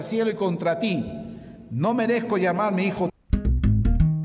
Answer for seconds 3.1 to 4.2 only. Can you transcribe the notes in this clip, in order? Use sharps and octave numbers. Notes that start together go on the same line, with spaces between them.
G#3
B1
G#1
D#1 A#3
D#3